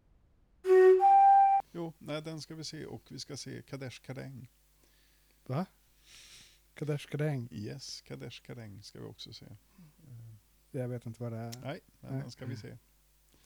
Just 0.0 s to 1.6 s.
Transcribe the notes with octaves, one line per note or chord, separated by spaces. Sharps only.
F#4
G5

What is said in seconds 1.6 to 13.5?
Jo, nej, den ska vi se och vi ska se Kadesh Kadeng. Va? Kadesh Kadeng? Yes, Kadesh Kadeng ska vi också se. Jag vet inte vad det är. nej, men Nej. den ska vi se.